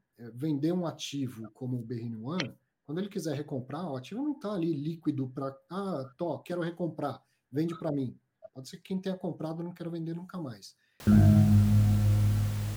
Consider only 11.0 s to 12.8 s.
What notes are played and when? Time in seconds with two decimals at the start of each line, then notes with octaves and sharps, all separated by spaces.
11.07 G1 G#2